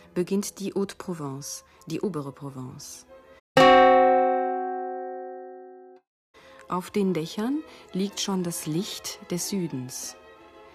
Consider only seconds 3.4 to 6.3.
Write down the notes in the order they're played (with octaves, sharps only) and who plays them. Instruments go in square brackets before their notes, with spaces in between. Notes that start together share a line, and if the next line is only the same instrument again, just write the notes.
[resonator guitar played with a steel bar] C4 F#4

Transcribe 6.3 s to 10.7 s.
Auf den Dächern liegt schon das Licht des Südens.